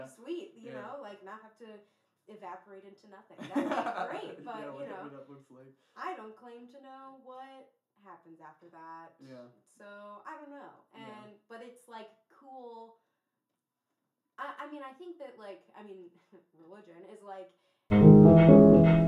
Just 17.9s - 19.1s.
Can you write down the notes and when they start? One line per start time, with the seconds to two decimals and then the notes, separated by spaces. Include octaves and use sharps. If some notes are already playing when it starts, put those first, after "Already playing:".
Already playing: G#2
18.01 D#3 G#3
18.25 E3
18.48 G#3 C#4
18.72 E3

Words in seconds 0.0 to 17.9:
be sweet, you Yeah. know, like not have to evaporate into nothing. That'd be great, but yeah, you know, that looks like. I don't claim to know what happens after that. Yeah. So I don't know. And but it's like cool. I I mean I think that like I mean religion is like